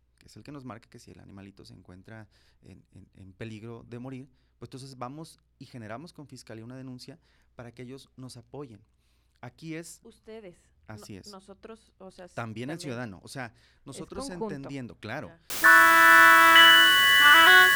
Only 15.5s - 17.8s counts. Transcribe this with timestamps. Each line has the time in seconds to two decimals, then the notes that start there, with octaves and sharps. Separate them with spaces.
15.64 E4 C#6 F#6 A6
16.55 G#6 B6 F#7
17.22 D4
17.34 E4
17.47 F#4 G#6 B6 F#7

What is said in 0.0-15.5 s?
que es el que nos marca que si el animalito se encuentra en, peligro de morir, pues entonces vamos y generamos con Fiscalía una denuncia para que ellos nos apoyen. Aquí es... Ustedes. Así es. Nosotros, o sea... También, el ciudadano, o sea, nosotros entendiendo, claro,